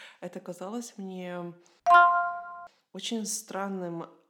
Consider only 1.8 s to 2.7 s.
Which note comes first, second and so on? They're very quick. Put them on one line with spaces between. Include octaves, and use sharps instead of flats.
F5 C6 F6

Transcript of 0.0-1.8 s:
Это казалось мне